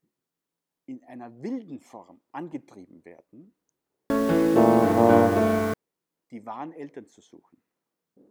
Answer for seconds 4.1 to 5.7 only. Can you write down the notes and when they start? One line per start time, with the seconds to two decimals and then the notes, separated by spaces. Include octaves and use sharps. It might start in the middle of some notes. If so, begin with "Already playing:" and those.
Already playing: A3 C#4
4.29 E3
4.55 A#2 A3
4.82 G2
4.96 A#2
5.09 G2
5.36 A3